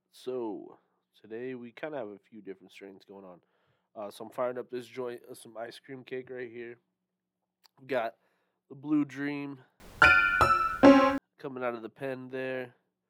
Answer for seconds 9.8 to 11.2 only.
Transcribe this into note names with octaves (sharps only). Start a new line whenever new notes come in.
F6 F#6 A6 D7 D#7
E6
C4 C#4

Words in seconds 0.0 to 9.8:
So today we kind of have a few different strains going on. Uh, so I'm firing up this joint of some ice cream cake right here. We've got the Blue Dream